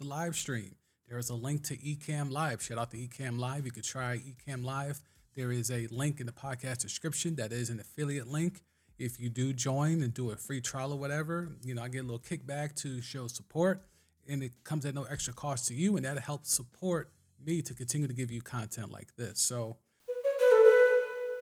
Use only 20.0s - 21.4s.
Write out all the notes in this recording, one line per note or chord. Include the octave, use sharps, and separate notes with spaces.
B4
C#5
B4
A4
B4